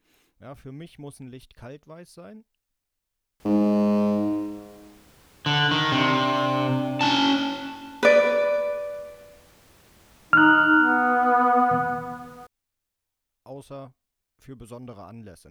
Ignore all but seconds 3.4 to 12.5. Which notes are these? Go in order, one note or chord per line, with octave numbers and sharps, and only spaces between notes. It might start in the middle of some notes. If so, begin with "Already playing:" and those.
G#2
D3
D#3
C3 D4
C#4 A5
B4 D5
D#4 F6 F#6
B3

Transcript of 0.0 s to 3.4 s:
Ja, für mich muss ein Licht kaltweiß sein.